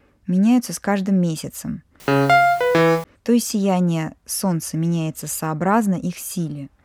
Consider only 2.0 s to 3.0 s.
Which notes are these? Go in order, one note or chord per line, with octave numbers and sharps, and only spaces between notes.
C#3
F5
B4
E3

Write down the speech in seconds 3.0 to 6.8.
то есть сияние Солнца меняется сообразно их силе,